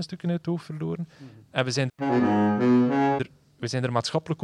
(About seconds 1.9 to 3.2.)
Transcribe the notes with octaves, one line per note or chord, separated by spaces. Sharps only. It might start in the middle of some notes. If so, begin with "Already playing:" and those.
C#3
B2
G#2
B2
C#3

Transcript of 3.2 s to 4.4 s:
er, we zijn er maatschappelijk